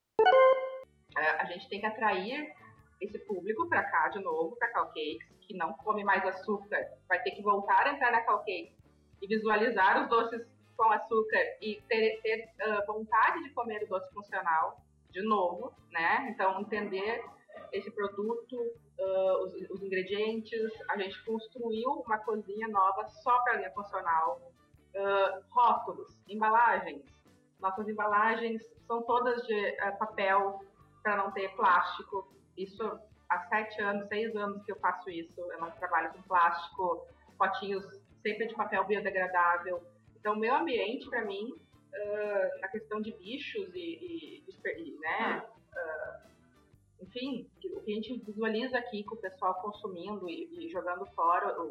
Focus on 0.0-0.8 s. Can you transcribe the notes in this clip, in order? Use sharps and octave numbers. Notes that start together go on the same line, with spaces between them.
A4
F#5
C5